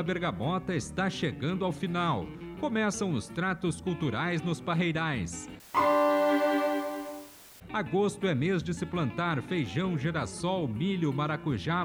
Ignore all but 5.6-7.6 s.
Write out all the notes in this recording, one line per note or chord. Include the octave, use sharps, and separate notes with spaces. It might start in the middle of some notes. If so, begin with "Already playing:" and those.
D4 G4 B5 C6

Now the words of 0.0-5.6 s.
bergamota está chegando ao final. Começam os tratos culturais nos parreirais.